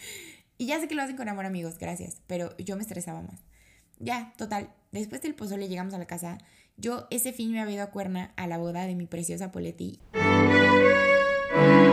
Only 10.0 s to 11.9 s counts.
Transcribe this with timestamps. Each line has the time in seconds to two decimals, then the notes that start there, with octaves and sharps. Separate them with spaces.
10.16 G2 E3 B3 D4 A4
10.51 B4
10.85 C#5
11.53 D3 G3 C#4 E4 B4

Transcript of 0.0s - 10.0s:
y ya sé que lo hacen con amor, amigos, gracias. Pero yo me estresaba más. Ya, total. Después del pozole llegamos a la casa yo ese fin me había ido a Cuerna a la boda de mi preciosa Poletti